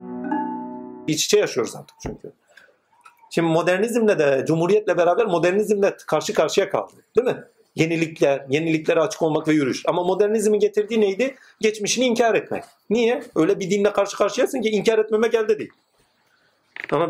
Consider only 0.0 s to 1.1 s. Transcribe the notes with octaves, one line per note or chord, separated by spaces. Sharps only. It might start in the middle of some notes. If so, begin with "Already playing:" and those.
Already playing: B2 F#3 B3
C#4
D#4